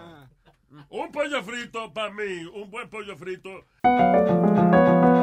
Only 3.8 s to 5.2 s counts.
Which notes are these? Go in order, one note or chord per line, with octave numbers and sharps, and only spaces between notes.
B3 F#5
F#3 F5
A3 D5
F3
G#3
F3
B3 C#5
F3
B3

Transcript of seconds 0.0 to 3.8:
Un pollo frito, para mí, un buen pollo frito